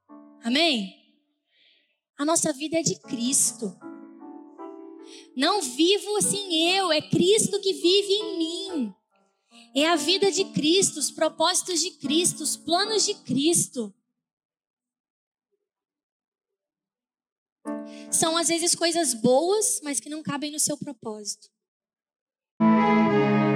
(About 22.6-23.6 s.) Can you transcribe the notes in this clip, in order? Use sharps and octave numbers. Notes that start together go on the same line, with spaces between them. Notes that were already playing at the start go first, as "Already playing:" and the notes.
Already playing: E3 A3 E4
G#4
C#3 G#3 D#4 G#4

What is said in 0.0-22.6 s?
Amém? A nossa vida é de Cristo. Não vivo assim eu, é Cristo que vive em mim. É a vida de Cristo, os propósitos de Cristo, os planos de Cristo. São às vezes coisas boas, mas que não cabem no seu propósito